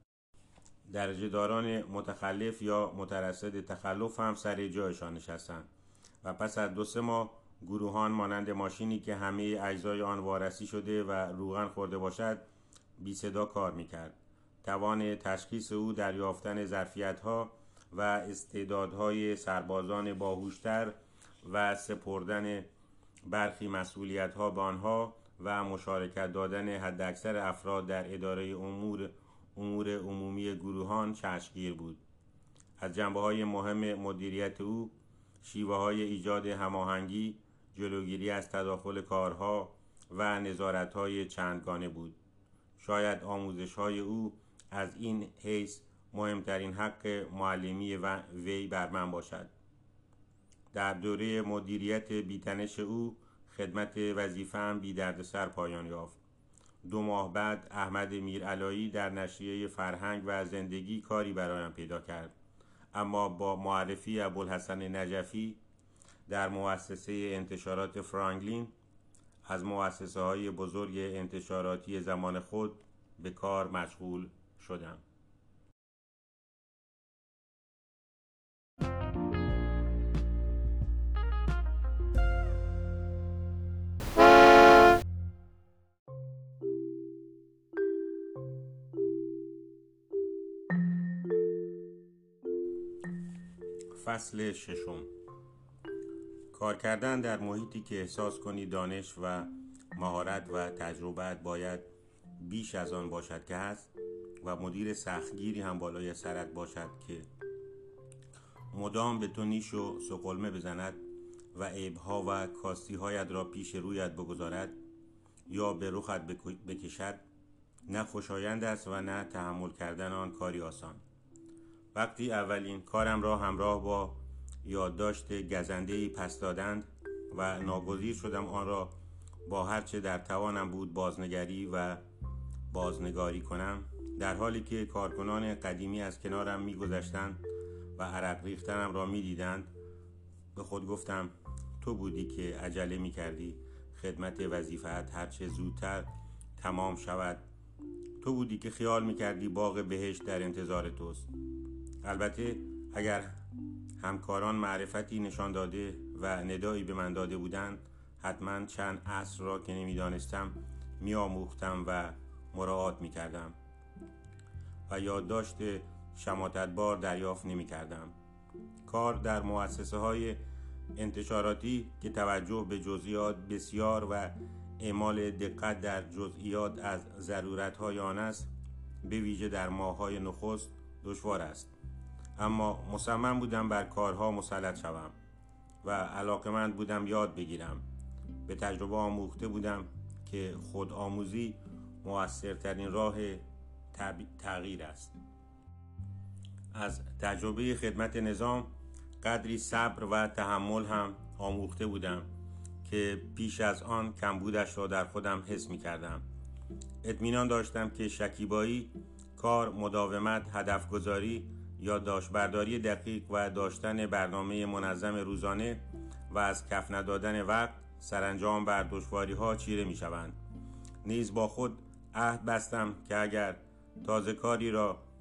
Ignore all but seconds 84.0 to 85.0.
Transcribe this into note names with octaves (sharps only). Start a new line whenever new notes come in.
A3 C#4 F4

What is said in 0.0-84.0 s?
درجه داران متخلف یا مترصد تخلف هم سر جایشان نشستند و پس از دو سه ماه گروهان مانند ماشینی که همه اجزای آن وارسی شده و روغن خورده باشد بی صدا کار می‌کرد. توان تشخیص او در یافتن ظرفیت ها و استعدادهای سربازان باهوشتر و سپردن برخی مسئولیت ها به آنها و مشارکت دادن حداکثر افراد در اداره امور امور عمومی گروهان چشمگیر بود. از جنبه های مهم مدیریت او شیوه های ایجاد هماهنگی جلوگیری از تداخل کارها و نظارت های چندگانه بود. شاید آموزش های او از این حیث مهمترین حق معلمی و وی بر من باشد. در دوره مدیریت بیتنش او خدمت وظیفه هم بی سر پایان یافت. دو ماه بعد احمد میرعلایی در نشریه فرهنگ و زندگی کاری برایم پیدا کرد. اما با معرفی ابوالحسن نجفی در مؤسسه انتشارات فرانگلین از مؤسسه های بزرگ انتشاراتی زمان خود به کار مشغول شدم.